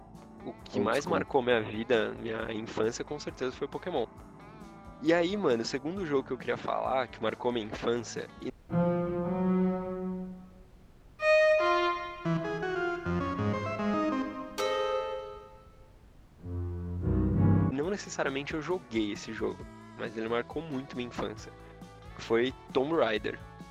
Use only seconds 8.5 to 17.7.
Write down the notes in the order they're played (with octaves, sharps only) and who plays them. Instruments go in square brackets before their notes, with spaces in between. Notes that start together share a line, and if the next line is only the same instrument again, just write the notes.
[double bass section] F3
F#3
[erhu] D#5
F4
[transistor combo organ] E3
G#4
F#4
F4
F2
C#4
G#2
C5
E5
G#3
D#4
C4
[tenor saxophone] G#4 [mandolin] A4 D#5 E6 [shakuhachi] C5
[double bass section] F2
B1 F#2 B2 D#3 G3
G1 C2 G2 E3 A#3 C#4